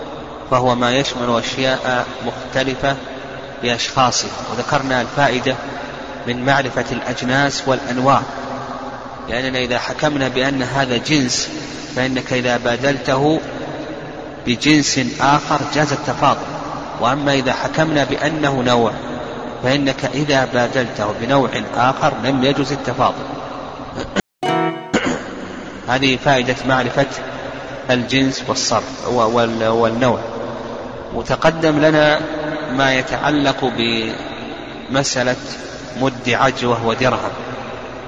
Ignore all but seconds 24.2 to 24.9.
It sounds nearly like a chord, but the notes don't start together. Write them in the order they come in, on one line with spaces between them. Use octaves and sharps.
F#4 A#3 E3